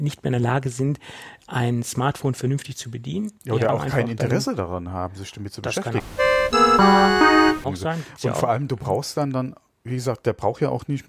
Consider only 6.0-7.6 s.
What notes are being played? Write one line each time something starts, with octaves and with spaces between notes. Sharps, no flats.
C5 D5
A#3 B3 G#4 E6
G3 F#4 G#4 F#6
D#4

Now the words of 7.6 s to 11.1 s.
Kann auch sein. Und ja vor allem, du brauchst dann dann, wie gesagt, der braucht ja auch nicht